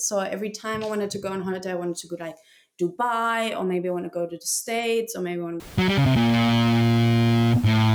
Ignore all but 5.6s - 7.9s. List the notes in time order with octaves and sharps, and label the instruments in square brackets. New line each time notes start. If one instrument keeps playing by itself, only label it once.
[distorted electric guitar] F#3
G3
C#3
C3
A#2
A2